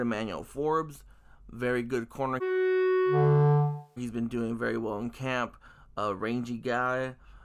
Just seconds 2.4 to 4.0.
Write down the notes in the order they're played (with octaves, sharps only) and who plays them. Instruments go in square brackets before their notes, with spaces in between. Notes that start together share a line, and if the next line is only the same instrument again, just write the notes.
[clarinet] F#4
[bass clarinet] D3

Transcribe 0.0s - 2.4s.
Emmanuel Forbes, very good corner.